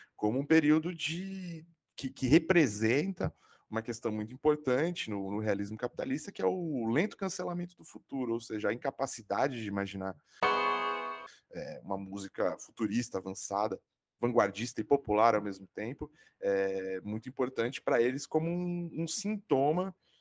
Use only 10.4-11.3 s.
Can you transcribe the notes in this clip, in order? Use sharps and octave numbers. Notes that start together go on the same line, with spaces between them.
B3 E4 G#4 C5 C#6 C#7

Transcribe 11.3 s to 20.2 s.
é, uma música futurista, avançada, vanguardista e popular ao mesmo tempo, é muito importante para eles como um, um sintoma